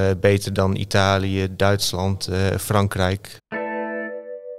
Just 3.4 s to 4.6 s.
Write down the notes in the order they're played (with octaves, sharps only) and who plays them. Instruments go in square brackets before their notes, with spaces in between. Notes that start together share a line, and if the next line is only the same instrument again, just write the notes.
[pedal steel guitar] A3 E4 A4 E5 [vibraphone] B4 D5